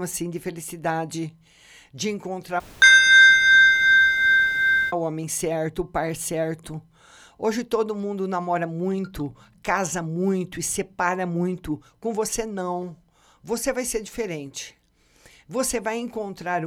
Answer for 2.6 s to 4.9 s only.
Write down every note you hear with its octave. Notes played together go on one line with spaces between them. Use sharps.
G6 C7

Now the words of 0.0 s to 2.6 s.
assim de felicidade, de encontrar